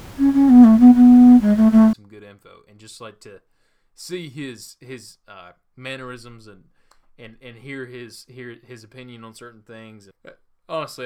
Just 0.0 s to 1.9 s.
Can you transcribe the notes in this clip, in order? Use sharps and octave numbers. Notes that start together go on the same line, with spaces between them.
C#4
C#4
B3
A3
B3
B3
G#3
A3
A3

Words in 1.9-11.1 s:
some good info and just like to see his his uh, mannerisms and and and hear his hear his opinion on certain things. Honestly,